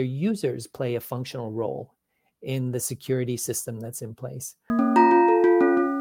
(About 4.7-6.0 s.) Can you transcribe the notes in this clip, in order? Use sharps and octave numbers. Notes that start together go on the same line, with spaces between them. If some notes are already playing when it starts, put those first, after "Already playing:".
Already playing: A#3
C#4
F4 A#5
F4
A4
F4
C#4
C#4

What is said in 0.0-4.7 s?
users play a functional role in the security system that's in place.